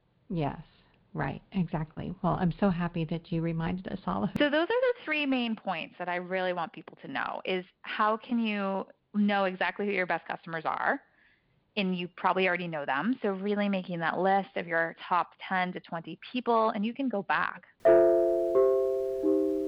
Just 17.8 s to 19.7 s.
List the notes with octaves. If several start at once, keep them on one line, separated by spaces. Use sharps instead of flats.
F4 A4 C5 E5
G4 C5
D#4 G4 C5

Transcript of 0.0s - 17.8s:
Yes. Right, exactly. Well, I'm so happy that you reminded us all. Of So those are the three main points that I really want people to know is how can you know exactly who your best customers are? And you probably already know them. So really making that list of your top 10 to 20 people and you can go back.